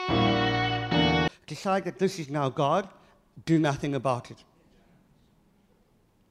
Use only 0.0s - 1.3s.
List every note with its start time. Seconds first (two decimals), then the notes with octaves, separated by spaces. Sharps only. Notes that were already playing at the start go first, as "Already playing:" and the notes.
Already playing: F#4
0.08 A#1 A#2 G3 A#3 E4
0.91 E2 D3 A#3 D4 F#4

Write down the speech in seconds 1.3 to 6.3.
decide that this is now God, do nothing about it.